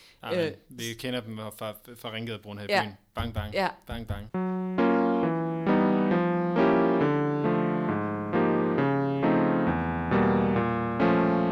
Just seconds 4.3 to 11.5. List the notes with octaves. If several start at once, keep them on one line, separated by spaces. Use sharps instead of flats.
F#3
A#3 C#4 F4
E3
G3 B3 D#4
F3
A#3 C#4 E4 G4
D3
F3 A3
G#2
F3 A#3 D#4 G4
C#3
F3 A3 C4 D#4
E2
B2 G3 A#3
A#2
F3 A3 C#4